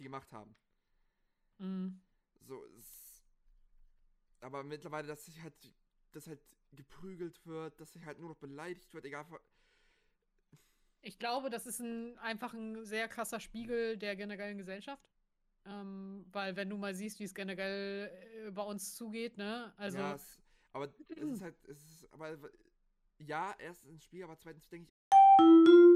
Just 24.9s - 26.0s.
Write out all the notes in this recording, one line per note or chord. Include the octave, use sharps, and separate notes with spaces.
G5
E4
F4